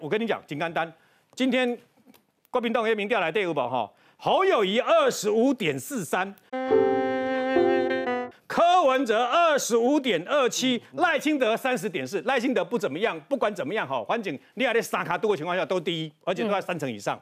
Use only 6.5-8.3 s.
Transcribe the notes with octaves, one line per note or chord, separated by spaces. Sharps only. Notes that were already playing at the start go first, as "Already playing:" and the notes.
C4
G4 A4
F4 G4
C4
B3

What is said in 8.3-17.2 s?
柯文哲二十五点二七，赖清德三十点四，赖清德不怎么样，不管怎么样哈，环境你还在三卡多的情况下都第一，而且都在三成以上。